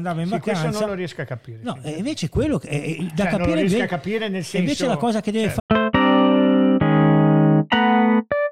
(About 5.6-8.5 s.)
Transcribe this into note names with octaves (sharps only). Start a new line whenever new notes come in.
A3 C5
G3 C4 D4 D5 A#5
D#3 G#3 C#4
A3 B3 F#5 A#5 B5
D5